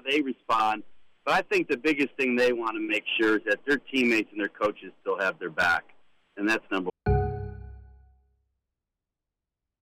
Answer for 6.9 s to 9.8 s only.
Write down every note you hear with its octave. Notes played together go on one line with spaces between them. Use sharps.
C2 G2 G#4 F#5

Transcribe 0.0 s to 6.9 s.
they respond. But I think the biggest thing they want to make sure is that their teammates and their coaches still have their back and that's number